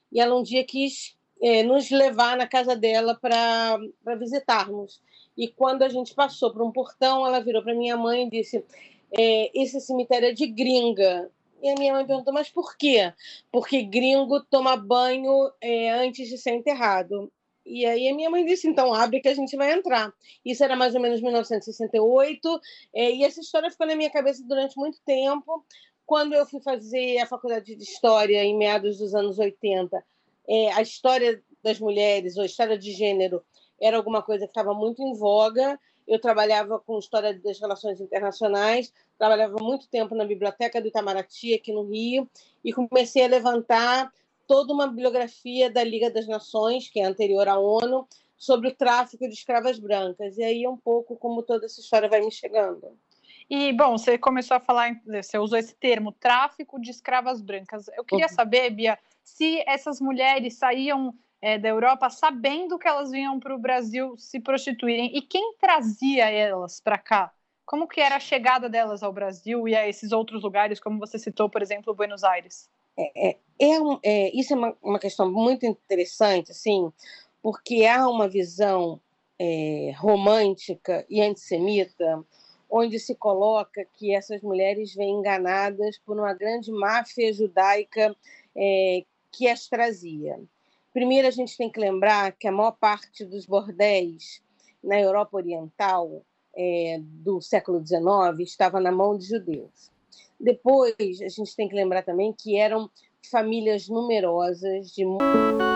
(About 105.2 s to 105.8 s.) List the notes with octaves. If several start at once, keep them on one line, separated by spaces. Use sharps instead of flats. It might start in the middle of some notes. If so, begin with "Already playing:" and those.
Already playing: C#4 E4
A3
F#4